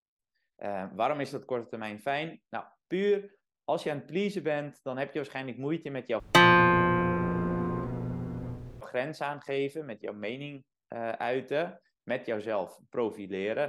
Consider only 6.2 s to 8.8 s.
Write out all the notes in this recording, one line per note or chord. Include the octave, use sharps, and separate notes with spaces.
A#1 F2 B2 F3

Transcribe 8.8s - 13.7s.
grens aangeven, met jouw mening uh, uiten, met jouzelf profileren.